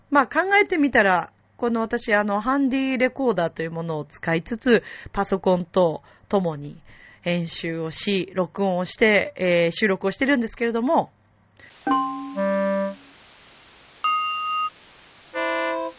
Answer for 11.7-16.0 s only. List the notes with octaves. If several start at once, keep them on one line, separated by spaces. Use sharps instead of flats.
C#4 C6
G3
D#6
D4 E4 C5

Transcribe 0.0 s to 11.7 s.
まあ考えてみたら、この私、あの、ハンディレコーダーというものを使いつつ、パソコンと共に編集をし、録音をして、えー収録をしてるんですけれども、